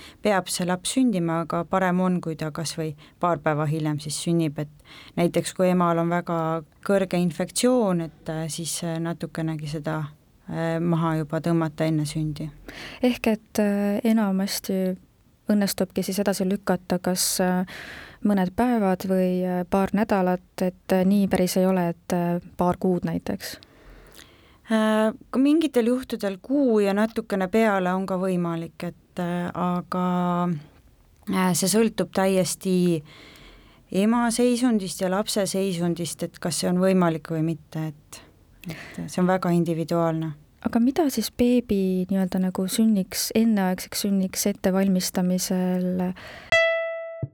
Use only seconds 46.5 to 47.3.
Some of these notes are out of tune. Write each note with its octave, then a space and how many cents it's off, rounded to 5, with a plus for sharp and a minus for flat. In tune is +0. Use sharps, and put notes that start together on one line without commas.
E5 +5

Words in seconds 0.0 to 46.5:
peab see laps sündima, aga parem on, kui ta kas või paar päeva hiljem siis sünnib, et näiteks kui emal on väga kõrge infektsioon, et äh, siis äh, natukenegi seda maha juba tõmmata enne sündi. ehk et enamasti õnnestubki siis edasi lükata kas mõned päevad või paar nädalat, et nii päris ei ole, et paar kuud näiteks ka mingitel juhtudel kuu ja natukene peale on ka võimalik, et äh, aga äh, see sõltub täiesti ema seisundist ja lapse seisundist, et kas see on võimalik või mitte, et et see on väga individuaalne. aga mida siis beebi nii-öelda nagu sünniks, enneaegseks sünniks ettevalmistamisel